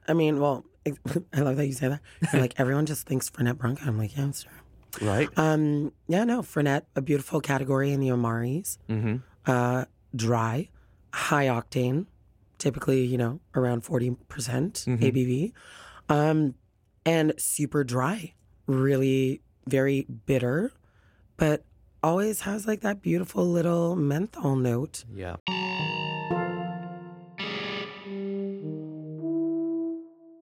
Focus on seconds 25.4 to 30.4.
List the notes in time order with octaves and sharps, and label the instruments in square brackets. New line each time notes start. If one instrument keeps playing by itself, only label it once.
[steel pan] F#3 [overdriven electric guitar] A5 A#5
[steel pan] D#3
F3 F4 A4
[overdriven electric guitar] G3 G#4
[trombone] G3
D#3
E4